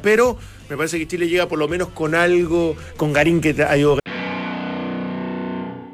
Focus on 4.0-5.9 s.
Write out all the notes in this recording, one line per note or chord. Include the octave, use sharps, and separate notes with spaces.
F#2 B2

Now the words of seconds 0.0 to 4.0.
Pero me parece que Chile llega por lo menos con algo, con Garín que ha ido